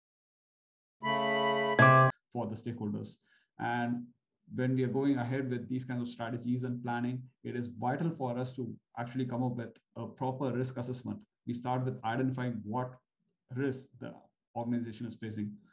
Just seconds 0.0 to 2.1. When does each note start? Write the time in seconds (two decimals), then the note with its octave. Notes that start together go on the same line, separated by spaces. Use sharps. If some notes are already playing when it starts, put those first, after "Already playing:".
1.03 C#3 A3 B5
1.79 C3 D6 G#6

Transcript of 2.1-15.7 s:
for the stakeholders. And when we are going ahead with these kinds of strategies and planning, it is vital for us to actually come up with a proper risk assessment. We start with identifying what risk the organization is facing,